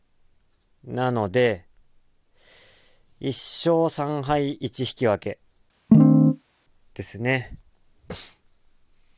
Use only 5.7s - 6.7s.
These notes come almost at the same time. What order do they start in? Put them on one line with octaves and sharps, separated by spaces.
A3 D#3 D4 C4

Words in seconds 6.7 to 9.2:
ですね。